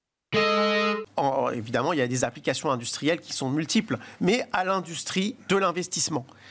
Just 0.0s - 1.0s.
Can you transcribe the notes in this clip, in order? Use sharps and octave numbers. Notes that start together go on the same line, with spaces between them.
G#3 A4 D#5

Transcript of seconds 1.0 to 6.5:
évidemment, il y a des applications industrielles qui sont multiples, mais à l'industrie de l'investissement.